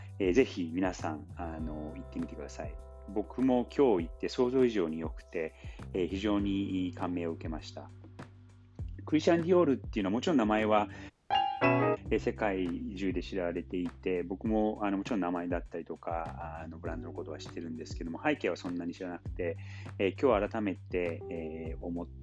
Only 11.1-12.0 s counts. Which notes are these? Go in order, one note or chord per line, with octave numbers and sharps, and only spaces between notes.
G5 G#5 F7
B2 C#4 E5 B5 D#7 E7
A#3 D#4 G#4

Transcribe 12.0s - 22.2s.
世界中で知られていて、僕もあのもちろん名前だったりとか、あのブランドのことは知ってるんですけども、背景はそんなに知らなくて、えー、今日改めて、えー、思っ